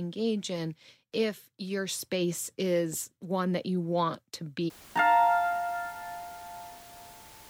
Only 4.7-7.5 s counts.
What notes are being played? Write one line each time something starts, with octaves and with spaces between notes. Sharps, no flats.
F5 A5 A#5